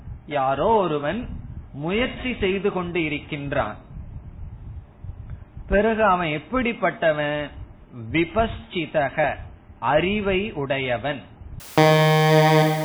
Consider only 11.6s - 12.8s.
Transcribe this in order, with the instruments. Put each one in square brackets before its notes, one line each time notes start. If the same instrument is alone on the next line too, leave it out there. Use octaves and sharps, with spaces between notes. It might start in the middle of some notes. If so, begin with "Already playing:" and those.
[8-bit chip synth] D#3